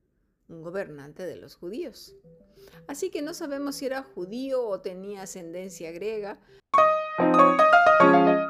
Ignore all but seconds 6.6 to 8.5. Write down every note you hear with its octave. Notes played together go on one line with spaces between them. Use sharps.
C#6
D#5 D#6
F3 C4 D#4
D#6
C#5 C#6
D#5 D#6
F5 F6
D#5 D#6
F3 G#3 C#4 C#5 C#6
F5
D#5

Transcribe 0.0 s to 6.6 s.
un gobernante de los judíos. Así que no sabemos si era judío o tenía ascendencia griega,